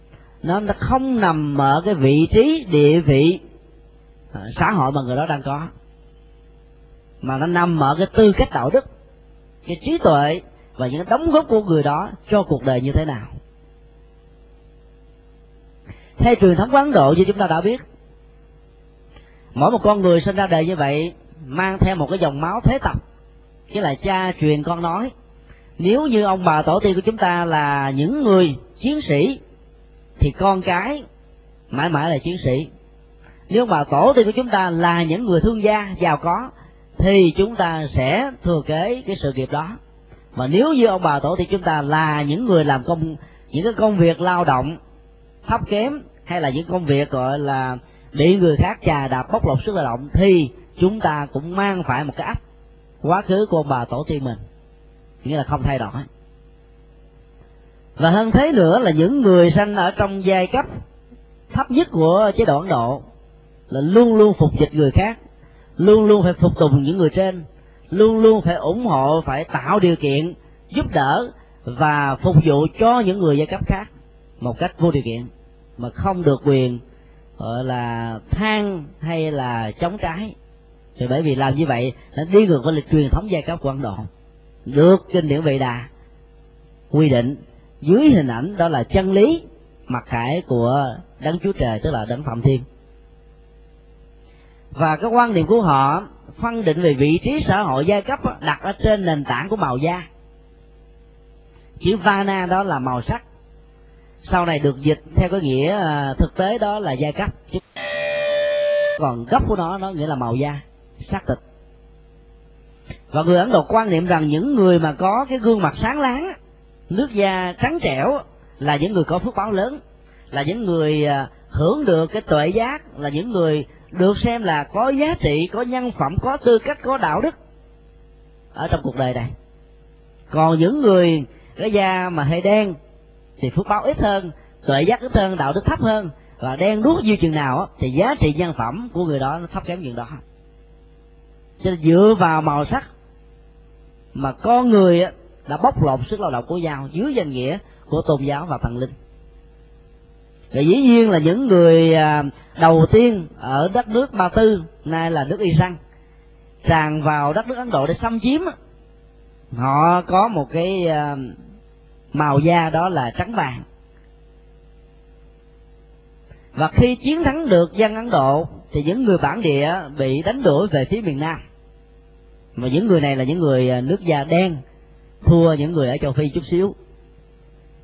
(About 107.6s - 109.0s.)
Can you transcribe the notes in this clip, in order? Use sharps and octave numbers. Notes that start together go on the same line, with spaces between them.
D5 E5